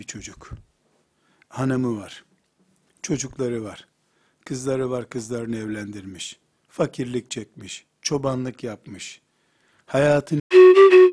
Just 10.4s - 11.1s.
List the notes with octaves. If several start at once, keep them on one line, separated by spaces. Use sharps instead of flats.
F#4
G4
F#4